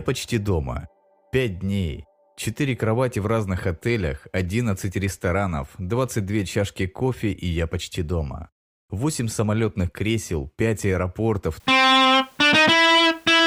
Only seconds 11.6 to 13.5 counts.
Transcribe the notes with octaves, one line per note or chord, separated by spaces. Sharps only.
C4
D4
D#4
E4
E4